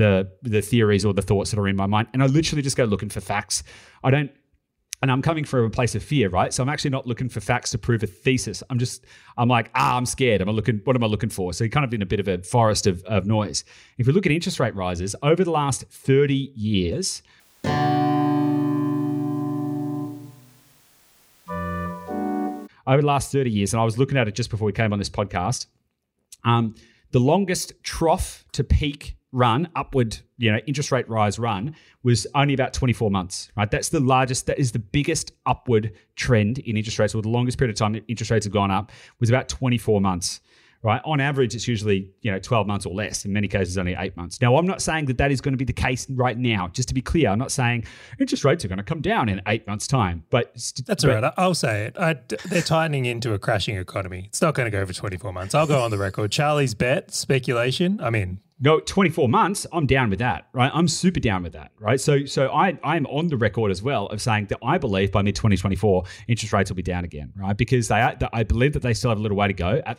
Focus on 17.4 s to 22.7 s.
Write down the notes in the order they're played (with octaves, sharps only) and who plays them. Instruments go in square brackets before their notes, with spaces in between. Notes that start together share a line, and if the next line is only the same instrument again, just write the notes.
[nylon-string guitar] B2 D3 D4
[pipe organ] F2 B4 D5
G#3 A#3 D4 F#4